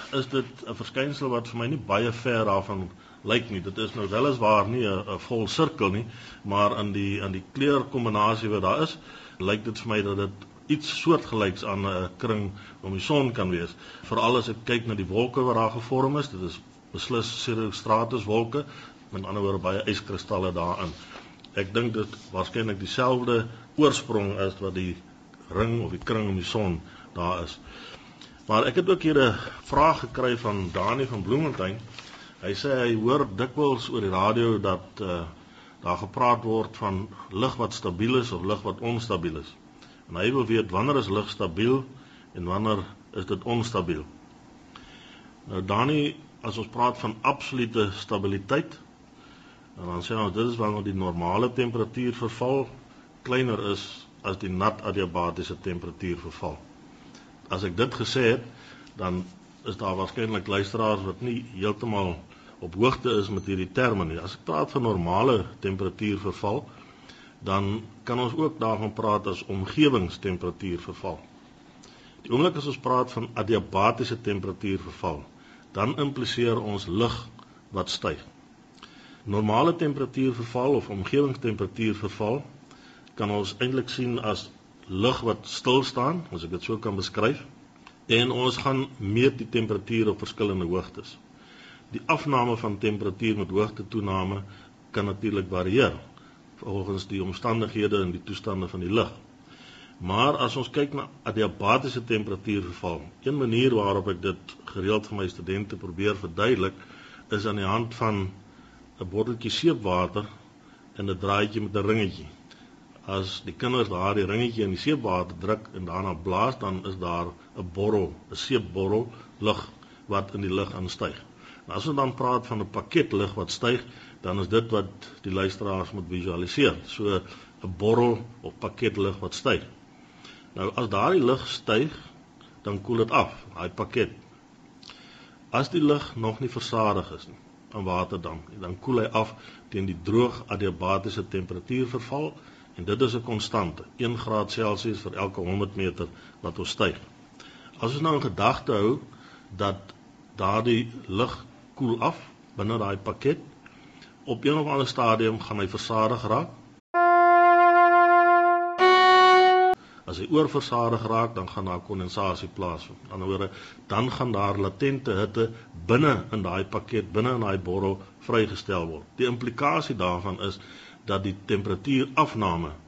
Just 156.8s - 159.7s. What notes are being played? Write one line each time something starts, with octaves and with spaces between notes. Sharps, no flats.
F4
F#4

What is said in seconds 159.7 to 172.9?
As hy oorversadig raak, dan gaan daar kondensasie plaasvind. Aan die ander wyse, dan gaan daar latente hitte binne in daai pakket, binne in daai borrel vrygestel word. Die implikasie daarvan is dat die temperatuurafname